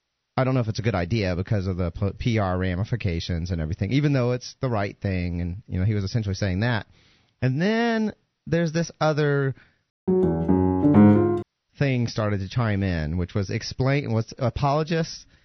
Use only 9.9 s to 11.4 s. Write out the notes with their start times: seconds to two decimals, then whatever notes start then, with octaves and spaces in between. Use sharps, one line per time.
10.08 F#3
10.23 E2
10.49 F#2
10.83 D3
10.94 G#2
11.15 F4